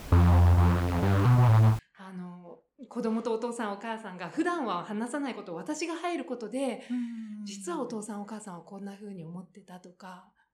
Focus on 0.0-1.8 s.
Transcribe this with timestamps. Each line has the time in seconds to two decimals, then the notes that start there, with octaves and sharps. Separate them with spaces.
0.12 F2
0.57 F2
1.02 G2
1.25 B2
1.38 B2
1.48 A2